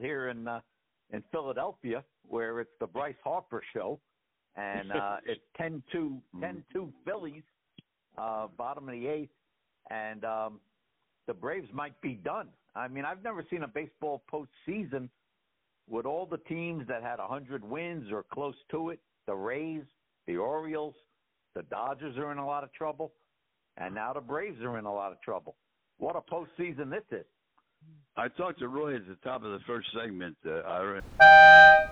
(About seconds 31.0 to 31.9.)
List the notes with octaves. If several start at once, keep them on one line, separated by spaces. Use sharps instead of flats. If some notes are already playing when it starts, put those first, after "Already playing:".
D#5 G5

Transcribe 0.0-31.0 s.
here in uh, in Philadelphia, where it's the Bryce Harper show, and uh, it's ten two ten two Phillies, uh, bottom of the eighth, and um, the Braves might be done. I mean, I've never seen a baseball postseason with all the teams that had a hundred wins or close to it. The Rays, the Orioles, the Dodgers are in a lot of trouble, and now the Braves are in a lot of trouble. What a postseason this is. I talked to Roy at the top of the first segment, uh, Ira,